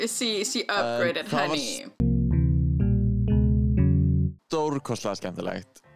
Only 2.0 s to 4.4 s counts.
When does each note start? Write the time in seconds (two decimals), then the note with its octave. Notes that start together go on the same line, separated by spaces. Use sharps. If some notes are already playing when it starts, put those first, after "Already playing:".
Already playing: C2 C3 F3 A#3
2.31 D2 C3 E3
2.80 B1 A#2 G3
3.28 C#2 B2 G#3
3.77 E2 C#3 F#3